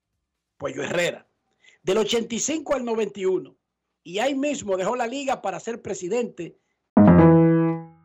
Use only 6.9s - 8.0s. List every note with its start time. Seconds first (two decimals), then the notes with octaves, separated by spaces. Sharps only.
6.97 G#2
7.08 F2
7.18 E3